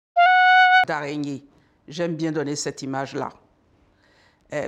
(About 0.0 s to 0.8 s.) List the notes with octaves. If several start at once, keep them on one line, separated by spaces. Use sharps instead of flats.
F5
F#5